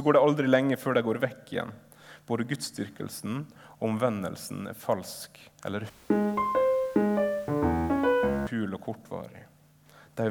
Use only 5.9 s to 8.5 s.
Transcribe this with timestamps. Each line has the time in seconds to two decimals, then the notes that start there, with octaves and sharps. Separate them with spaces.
6.10 G#3
6.37 C6
6.55 C5
6.96 G#3
7.17 D5
7.48 D3
7.62 E2
7.90 C#4
8.03 B4
8.23 C#2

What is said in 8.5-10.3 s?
hul og kortvarig. De